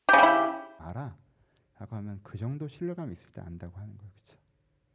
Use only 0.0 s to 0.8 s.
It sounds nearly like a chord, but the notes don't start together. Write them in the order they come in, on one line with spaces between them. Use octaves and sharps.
G4 C#3 G3 E4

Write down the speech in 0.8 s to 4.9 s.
알아. 라고 하면 그 정도 신뢰감 있을 때 안다고 하는 거예요. 그렇죠?